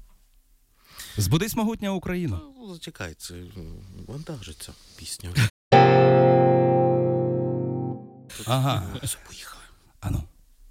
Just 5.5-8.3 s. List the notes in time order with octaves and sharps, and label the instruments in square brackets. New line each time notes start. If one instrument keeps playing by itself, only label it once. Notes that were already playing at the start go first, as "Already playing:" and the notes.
[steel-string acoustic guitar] G#2 C3 F3 A#3 C4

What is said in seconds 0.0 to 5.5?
Збудись могутня Україна. Ну, зачекай, це вантажиться пісня.